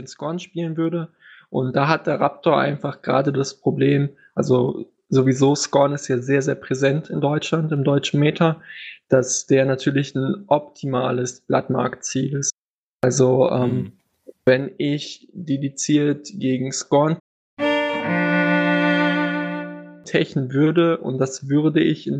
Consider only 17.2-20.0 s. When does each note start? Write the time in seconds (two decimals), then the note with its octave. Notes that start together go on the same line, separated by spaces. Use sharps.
17.59 D4 A#4
18.04 F3 D4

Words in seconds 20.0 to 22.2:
techen würde, und das würde ich in